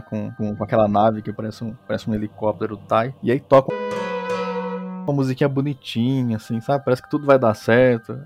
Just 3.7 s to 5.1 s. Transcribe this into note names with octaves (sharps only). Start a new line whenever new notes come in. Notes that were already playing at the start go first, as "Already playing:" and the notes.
Already playing: G#3 B4
F3
F#3
F#3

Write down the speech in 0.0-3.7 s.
com, com, com aquela nave que parece um, parece um helicóptero Tai, e aí toca